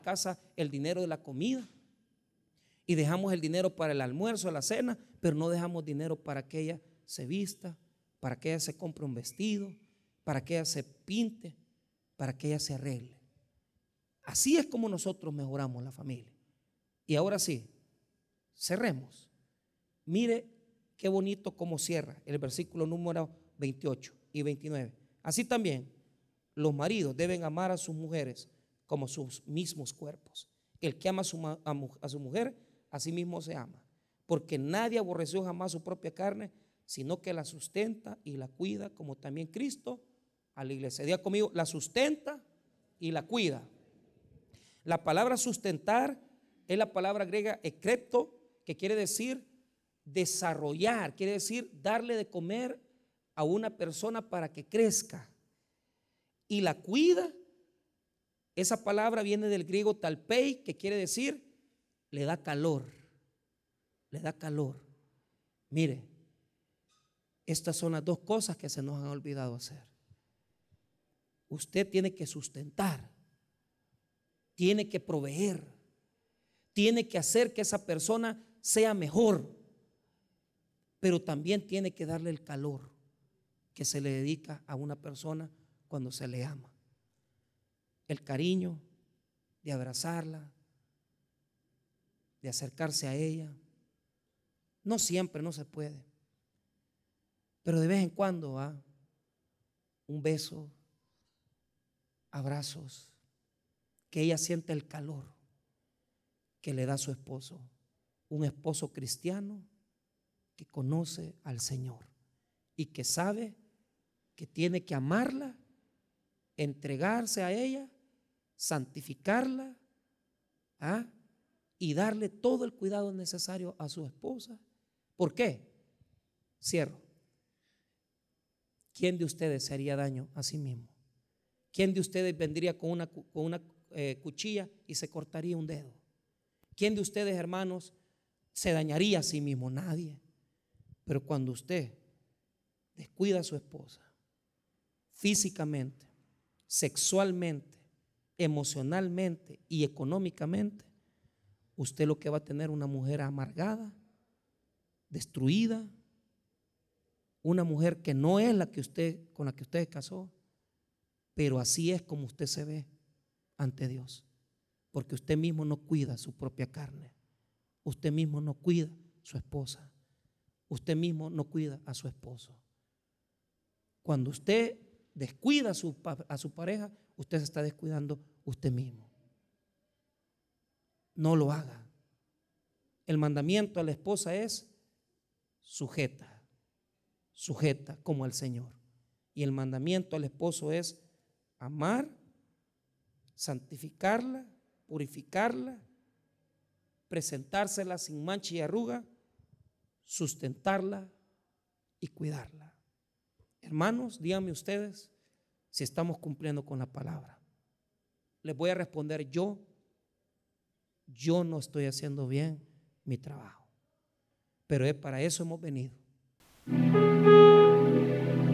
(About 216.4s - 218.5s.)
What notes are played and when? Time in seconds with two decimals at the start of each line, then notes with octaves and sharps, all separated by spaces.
216.65 C3 E3 B3 D4
216.94 G#4
217.24 G#4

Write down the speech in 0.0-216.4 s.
casa el dinero de la comida y dejamos el dinero para el almuerzo, la cena, pero no dejamos dinero para que ella se vista, para que ella se compre un vestido, para que ella se pinte, para que ella se arregle. Así es como nosotros mejoramos la familia. Y ahora sí, cerremos. Mire Qué bonito como cierra el versículo número 28 y 29. Así también, los maridos deben amar a sus mujeres como sus mismos cuerpos. El que ama a su, mujer, a sí mismo se ama. Porque nadie aborreció jamás su propia carne, sino que la sustenta y la cuida, como también Cristo a la iglesia. Diga conmigo, la sustenta y la cuida. La palabra sustentar es la palabra griega ekreto, que quiere decir desarrollar, quiere decir darle de comer a una persona para que crezca. Y la cuida, esa palabra viene del griego talpei, que quiere decir le da calor, le da calor. Mire, estas son las dos cosas que se nos han olvidado hacer. Usted tiene que sustentar, tiene que proveer, tiene que hacer que esa persona sea mejor, pero también tiene que darle el calor que se le dedica a una persona cuando se le ama. El cariño de abrazarla, de acercarse a ella. No siempre, no se puede. Pero de vez en cuando va un beso, abrazos, que ella siente el calor que le da su esposo. Un esposo cristiano que conoce al Señor y que sabe que tiene que amarla, entregarse a ella, santificarla ¿ah? y darle todo el cuidado necesario a su esposa. ¿Por qué? Cierro. ¿Quién de ustedes se haría daño a sí mismo? ¿Quién de ustedes vendría con una, con una eh, cuchilla y se cortaría un dedo? ¿Quién de ustedes, hermanos, se dañaría a sí mismo? Nadie. Pero cuando usted descuida a su esposa, físicamente, sexualmente, emocionalmente y económicamente, usted lo que va a tener una mujer amargada, destruida, una mujer que no es la que usted con la que usted casó, pero así es como usted se ve ante Dios, porque usted mismo no cuida su propia carne. Usted mismo no cuida su esposa. Usted mismo no cuida a su esposo. Cuando usted descuida a su, pareja, usted se está descuidando usted mismo. No lo haga. El mandamiento a la esposa es sujeta sujeta como al Señor. Y el mandamiento al esposo es amar, santificarla, purificarla, presentársela sin mancha y arruga, sustentarla y cuidarla. Hermanos, díganme ustedes si estamos cumpliendo con la palabra. Les voy a responder yo, yo no estoy haciendo bien mi trabajo. Pero es para eso hemos venido